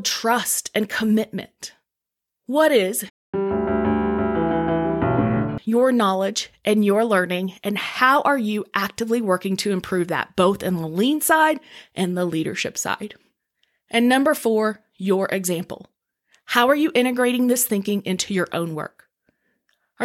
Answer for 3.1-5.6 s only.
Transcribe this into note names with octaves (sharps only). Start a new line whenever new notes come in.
G3
D2
D2
D2
G3
D2
E3
E3
E3
G3
B1
A2
D3